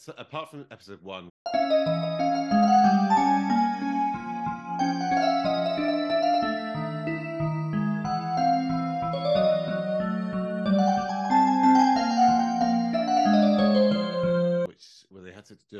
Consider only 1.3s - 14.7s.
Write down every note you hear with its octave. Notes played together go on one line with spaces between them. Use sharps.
F5
C#4 E5
D#5
E3 D#5
D#5
C#4 F5
F5
G#3 F5
F5
F#5
G3 G5
A5
C#4 G#5
A#3 G#5
C#4
F3
F3
C#4 G5
F#5
C#4
F5
E5
F3 D#5
E5
D4
E5
D4 E5
F5
E5
A3
D#3
E4
D#3
G#3
E3 F#5
C4 F5
E3
E3
C#5
D5
F#3 D#5
F#3
A3
F#3
G3 D5
F#5
G5
G3
G#5
G#5
C4 A5
G#5
C4 A5
G5
G#5
A#3 F5
G5
F#5
F3
G5
A#3 F5
D4 E5
F#5
F5
G#3 E5
D#5
D5
G#3 C#5
C5
F3 C5
F3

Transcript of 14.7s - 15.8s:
which where they had to do